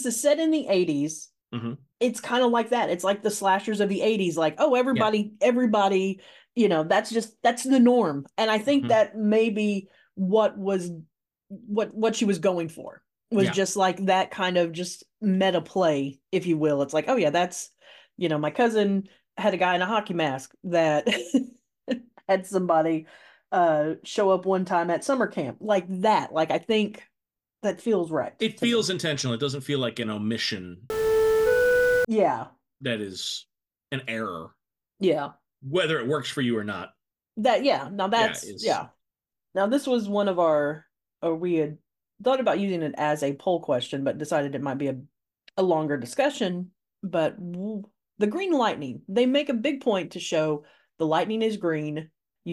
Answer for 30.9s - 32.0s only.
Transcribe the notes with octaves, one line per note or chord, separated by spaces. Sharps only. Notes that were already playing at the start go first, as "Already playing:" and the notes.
Already playing: A4
B4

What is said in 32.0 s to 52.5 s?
yeah that is an error, yeah. Whether it works for you or not. that yeah. Now that's it's- yeah. Now this was one of our or we had thought about using it as a poll question but decided it might be a, a longer discussion. But w- the green lightning they make a big point to show the lightning is green. You